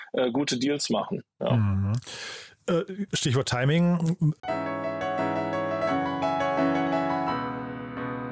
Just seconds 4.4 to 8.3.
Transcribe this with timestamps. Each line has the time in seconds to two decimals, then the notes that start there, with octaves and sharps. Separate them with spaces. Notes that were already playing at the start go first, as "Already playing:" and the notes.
4.43 F#5
4.48 G#2 E3 C#4 E5
4.66 C#5
4.84 E5
5.01 C#5 F#5
5.18 G#2 E3 C#4 E5
5.35 E5
5.53 C#5
5.71 E5
5.81 E5
5.87 F#2 C#3 E3 C#5 F#5
6.06 F#5 B5
6.22 E5 G#5
6.40 C#5 F#5
6.57 F#2 C#3 E3 E5
6.74 C#5 F#5
6.87 F#5
6.92 E5 G#5
7.09 F#5 B5
7.27 C#2 B2 B3 B5 E6
7.96 C#2 B2 B3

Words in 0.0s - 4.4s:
äh, gute Deals machen. Ja. Mhm. Äh, Stichwort Timing.